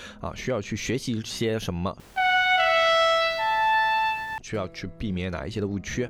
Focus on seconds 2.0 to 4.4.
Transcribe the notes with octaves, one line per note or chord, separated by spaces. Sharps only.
F#5
E5
A5